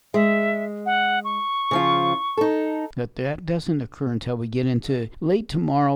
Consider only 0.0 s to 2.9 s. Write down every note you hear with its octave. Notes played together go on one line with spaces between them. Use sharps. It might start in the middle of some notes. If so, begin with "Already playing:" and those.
G#3 E5
F#5
C#6
C#3 F3 F4
D#4 A4